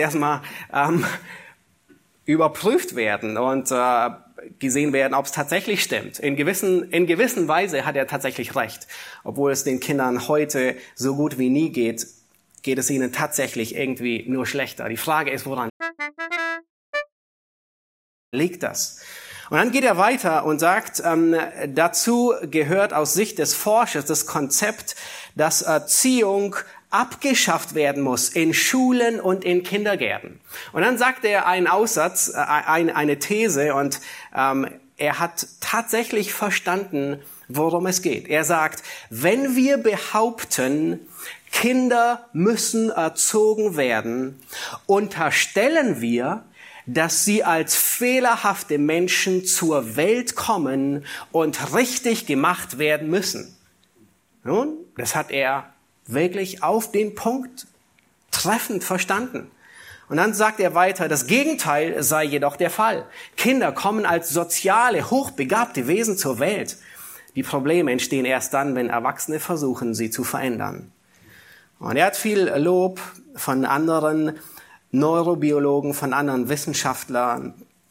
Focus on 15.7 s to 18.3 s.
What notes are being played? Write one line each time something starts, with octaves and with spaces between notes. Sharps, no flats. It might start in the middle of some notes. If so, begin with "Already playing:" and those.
E4
D4
E4
F4
E4
D5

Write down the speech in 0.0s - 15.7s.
erstmal ähm, überprüft werden und äh, gesehen werden, ob es tatsächlich stimmt. In gewissen, in gewissen Weise hat er tatsächlich recht, obwohl es den Kindern heute so gut wie nie geht, geht es ihnen tatsächlich irgendwie nur schlechter. Die Frage ist, woran